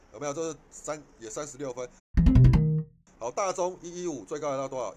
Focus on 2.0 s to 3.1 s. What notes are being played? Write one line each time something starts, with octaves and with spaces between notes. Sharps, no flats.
E3
C4
C3
E4
D#3